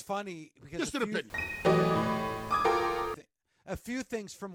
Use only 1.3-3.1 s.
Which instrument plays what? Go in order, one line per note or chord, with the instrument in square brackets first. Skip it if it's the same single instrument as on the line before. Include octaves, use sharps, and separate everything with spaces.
[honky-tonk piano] A#6 D#7
E3 F#3 A3 G4 D5 D#5
A2
D6 D#6 G#6
F4 A4 A#4 G5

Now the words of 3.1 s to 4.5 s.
Th- a few things from